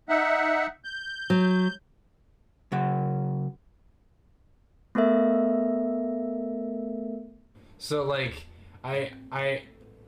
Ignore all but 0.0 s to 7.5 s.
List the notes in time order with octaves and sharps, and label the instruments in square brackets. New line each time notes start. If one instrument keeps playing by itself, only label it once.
[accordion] D#4 E5 F#5
G6
[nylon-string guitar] F#3
[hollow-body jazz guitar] C#3 F#3 F#5
[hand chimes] A3 B3 A4 A#4 E5